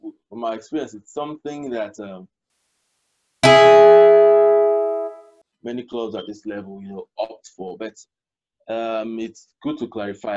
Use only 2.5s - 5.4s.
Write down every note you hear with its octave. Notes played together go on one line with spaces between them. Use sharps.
E4 G#4